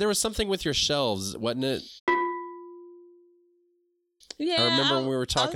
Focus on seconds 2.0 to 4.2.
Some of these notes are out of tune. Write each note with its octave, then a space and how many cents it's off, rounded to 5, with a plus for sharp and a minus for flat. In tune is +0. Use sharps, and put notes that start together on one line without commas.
F4 +5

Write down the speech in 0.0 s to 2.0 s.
There was something with your shelves, wasn't it?